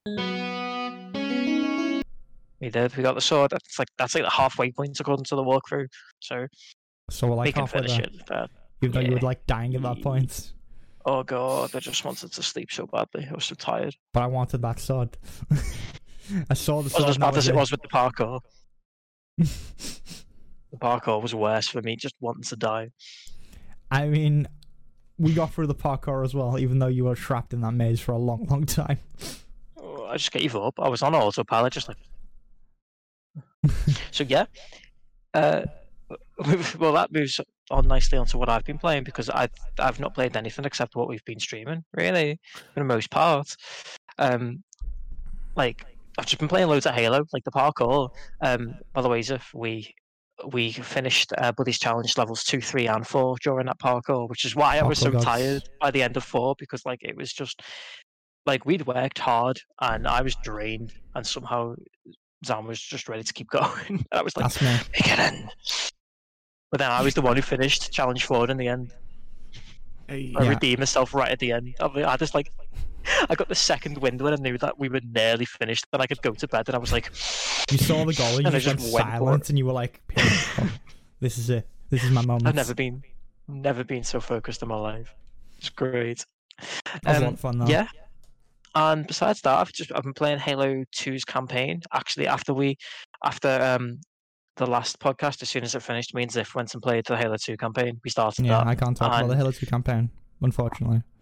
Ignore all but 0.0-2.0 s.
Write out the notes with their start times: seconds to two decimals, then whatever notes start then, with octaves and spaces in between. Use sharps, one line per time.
0.06 G#3
0.17 F#3 B3
1.14 G#3 C#4
1.30 B3
1.47 D#4
1.63 D#4
1.78 E4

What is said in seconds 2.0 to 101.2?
we did. We got the sword. That's like that's like the halfway point according to the walkthrough. So So we're we like can halfway finish there. it. But, Even though you were like dying at that point. oh god, I just wanted to sleep so badly. I was so tired. but I wanted that sword. I saw the It sword. wasn't as bad as it was with the parkour. The parkour was worse for me, just wanting to die. I mean, we got through the parkour as well, even though you were trapped in that maze for a long, long time. Oh, I just gave up. I was on autopilot, just like. so yeah, uh, well that moves on nicely onto what I've been playing because I've I've not played anything except what we've been streaming really for the most part. Um, like I've just been playing loads of Halo, like the parkour. Um, by the way, if we we finished uh, Buddy's Challenge levels two, three, and four during that parkour, which is why I was Parkour so gods. tired by the end of four because like it was just like we'd worked hard and I was drained, and somehow Zam was just ready to keep going. I was like, That's me. make it in. But then I was the one who finished challenge four in the end. Hey, I Yeah. redeemed myself right at the end. I, mean, I just like, I got the second wind when I knew that we were nearly finished. Then I could go to bed, and I was like, You saw the goal, and you And I just went went silent, and you were like, "Oh, "This is it. This is my moment." I've never been, never been so focused in my life. It's great. That Um, fun, though. Yeah. And besides that, I've just I've been playing Halo 2's campaign. Actually, after we, after um, the last podcast, as soon as it finished, me and Ziff went and played the Halo 2 campaign. We started Yeah, that. I can't talk about the Halo 2 campaign, unfortunately.